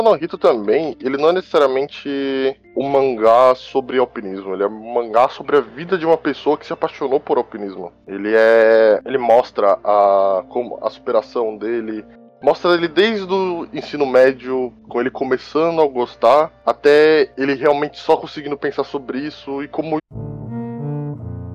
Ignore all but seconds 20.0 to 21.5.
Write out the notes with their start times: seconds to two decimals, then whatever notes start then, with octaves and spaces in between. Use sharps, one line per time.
20.12 A1 D3
20.46 B2 A#3
20.77 D3
21.17 F2 A#2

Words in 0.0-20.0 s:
Naruto também, ele não é necessariamente um mangá sobre alpinismo, ele é um mangá sobre a vida de uma pessoa que se apaixonou por alpinismo. Ele é, ele mostra a como a superação dele, Mostra ele desde o ensino médio, com ele começando a gostar, até ele realmente só conseguindo pensar sobre isso e como